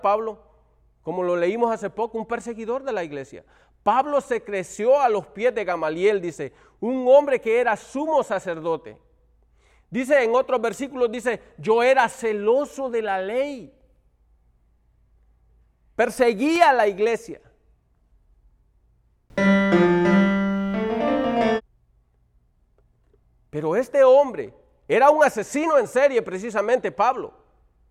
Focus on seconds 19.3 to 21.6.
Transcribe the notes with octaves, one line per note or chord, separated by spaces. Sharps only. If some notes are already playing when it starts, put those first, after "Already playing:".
G3
F3
G3
A3
A#3
D4
C4
A#3
A#3
A3